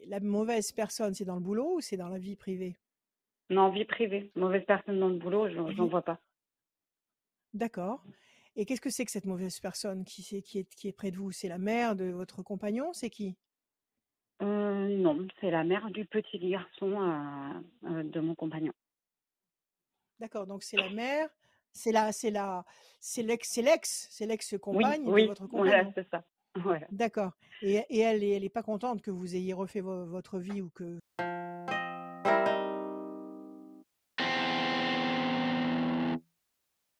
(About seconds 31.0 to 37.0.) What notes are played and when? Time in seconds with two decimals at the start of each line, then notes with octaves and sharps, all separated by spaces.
31.19 F3
31.68 C4 D#5
32.25 G3 C4 E4 A#4
32.46 D#4
34.20 E2 C4